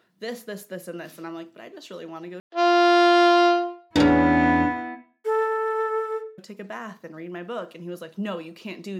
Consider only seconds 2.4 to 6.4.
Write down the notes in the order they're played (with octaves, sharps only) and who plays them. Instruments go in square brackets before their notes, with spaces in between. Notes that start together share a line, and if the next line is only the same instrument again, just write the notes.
[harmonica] F4
[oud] E2 C#4 [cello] B3 E4 [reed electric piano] D4
[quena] A4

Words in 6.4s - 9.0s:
take a bath and read my book," and he was like, "No, you can't do